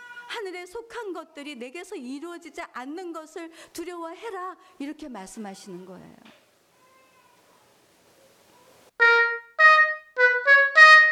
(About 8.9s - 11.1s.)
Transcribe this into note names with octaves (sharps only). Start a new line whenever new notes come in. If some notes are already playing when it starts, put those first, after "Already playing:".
A#4
D#5
B4
C#5
D#5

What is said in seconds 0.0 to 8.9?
하늘에 속한 것들이 내게서 이루어지지 않는 것을 두려워해라. 이렇게 말씀하시는 거예요.